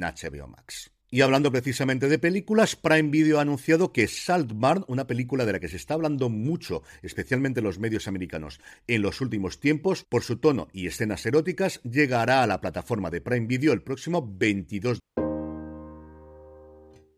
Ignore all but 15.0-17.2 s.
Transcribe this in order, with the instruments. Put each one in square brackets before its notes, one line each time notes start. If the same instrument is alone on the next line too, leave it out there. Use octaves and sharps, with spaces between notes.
[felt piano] D#2 D#4 C5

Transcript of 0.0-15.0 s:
HBO Max. Y hablando precisamente de películas, Prime Video ha anunciado que Saltburn, una película de la que se está hablando mucho, especialmente en los medios americanos, en los últimos tiempos, por su tono y escenas eróticas, llegará a la plataforma de Prime Video el próximo 22